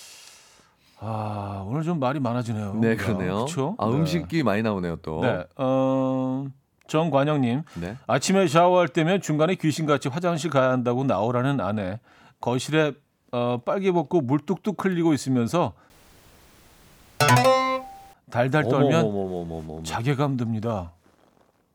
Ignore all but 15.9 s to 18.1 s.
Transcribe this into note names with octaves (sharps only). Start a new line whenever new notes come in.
D3
B2
B3
C4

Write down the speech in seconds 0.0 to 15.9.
아 오늘 좀 말이 많아지네요. 네, 그러네요. 그렇죠. 아, 음식이 많이 나오네요, 또. 네. 어, 정관영님. 네. 아침에 샤워할 때면 중간에 귀신같이 화장실 가야 한다고 나오라는 아내. 거실에 어, 빨개 벗고 물 뚝뚝 흘리고 있으면서